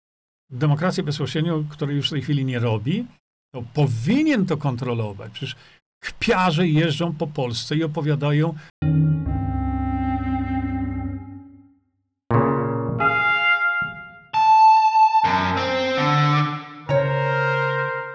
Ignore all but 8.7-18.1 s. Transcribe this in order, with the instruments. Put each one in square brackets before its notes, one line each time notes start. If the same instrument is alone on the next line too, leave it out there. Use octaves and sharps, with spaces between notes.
[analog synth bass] F2 [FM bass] D#3 [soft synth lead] C#4
[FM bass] C#2 [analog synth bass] G2 [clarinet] C4
[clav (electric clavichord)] A#2 C#3
[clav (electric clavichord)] G#4 [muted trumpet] F5
[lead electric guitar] A5
F#2
C4
D3
[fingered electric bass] C#3 [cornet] A#4 [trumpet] C5 [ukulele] C#5 A#5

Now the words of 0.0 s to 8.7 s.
demokrację bezpośrednią, której już w tej chwili nie robi, to powinien to kontrolować. Przecież kpiarze jeżdżą po Polsce i opowiadają